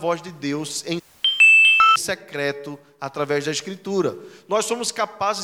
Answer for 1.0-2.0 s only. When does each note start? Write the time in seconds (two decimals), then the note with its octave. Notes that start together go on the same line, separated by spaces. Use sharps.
1.24 G7
1.40 E7
1.65 G7
1.80 E6